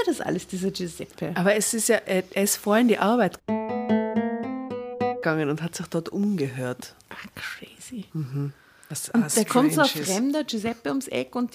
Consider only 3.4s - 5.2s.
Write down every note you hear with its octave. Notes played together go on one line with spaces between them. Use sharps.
A3
B3
A3
A#3
C4
B3
B3